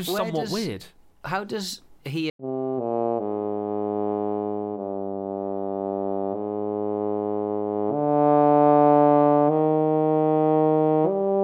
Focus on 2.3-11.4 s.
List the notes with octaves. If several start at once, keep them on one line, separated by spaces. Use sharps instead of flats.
C3
A#2
G#2
G2
G#2
D3
D#3
G3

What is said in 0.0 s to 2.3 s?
just somewhat does- weird. How does he